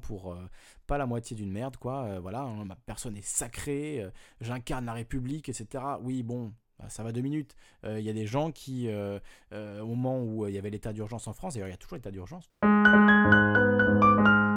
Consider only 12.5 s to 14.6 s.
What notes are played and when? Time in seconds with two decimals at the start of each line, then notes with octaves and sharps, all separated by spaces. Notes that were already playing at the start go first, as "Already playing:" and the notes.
12.62 G#3
12.85 F#6
12.93 G#3
13.08 G#6
13.24 G#2
13.32 F#6
13.55 B3 F#6
13.79 F#6
13.87 G#2
14.02 D6
14.18 G#3
14.25 F6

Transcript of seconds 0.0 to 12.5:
pour pas la moitié d'une merde, quoi. voilà, hein, ma personne est sacrée, j'incarne la République, etc. Oui, bon, bah, ça va deux minutes. Il y a des gens qui, au moment où il y avait l'état d'urgence en France, d'ailleurs il y a toujours l'état d'urgence,